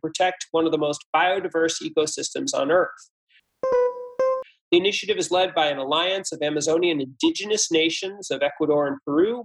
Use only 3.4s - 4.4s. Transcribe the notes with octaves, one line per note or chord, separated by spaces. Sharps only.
C5
B4
C5